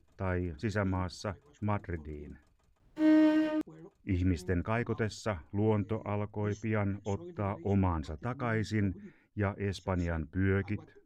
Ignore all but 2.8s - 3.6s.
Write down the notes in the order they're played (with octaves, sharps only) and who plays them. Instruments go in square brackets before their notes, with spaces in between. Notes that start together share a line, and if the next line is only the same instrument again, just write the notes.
[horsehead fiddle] D#4